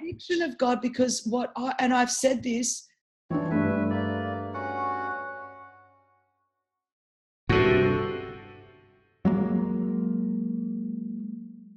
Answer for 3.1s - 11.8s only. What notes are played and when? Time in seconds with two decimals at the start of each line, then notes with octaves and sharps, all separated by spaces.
3.30 E3 C4 D4 C#5
3.51 G2 A3 B4 E5
3.90 A#3 D5
4.54 C#4 F#4 F#5
7.49 G2 C3 F#4 A4
9.25 F#3 G#3 A#3